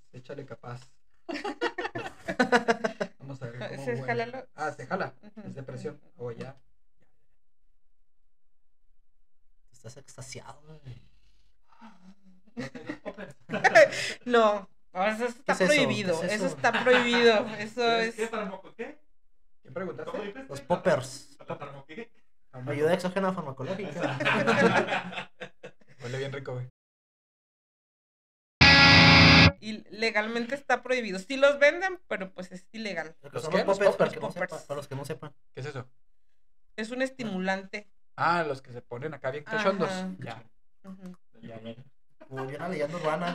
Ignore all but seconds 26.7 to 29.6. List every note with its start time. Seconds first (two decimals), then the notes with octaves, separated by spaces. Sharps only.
28.62 E2 C#4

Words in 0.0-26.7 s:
Échale capaz. Vamos a ver cómo Se huele. jala lo- Ah, se jala. Es de presión. ujú, O ya. Estás extasiado. güey. No, no, eso está es eso? prohibido, ¿Qué es eso eso? está prohibido, eso es... ¿Qué farmaco qué? ¿Quién preguntaste? Los poppers. ¿Farmaco qué? Ayuda exógena farmacológica. Huele bien rico, güey.